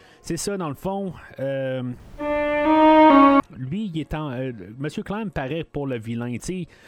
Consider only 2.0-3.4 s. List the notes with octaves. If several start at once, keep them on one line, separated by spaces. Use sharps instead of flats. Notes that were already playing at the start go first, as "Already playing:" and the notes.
D4
D#4
C#4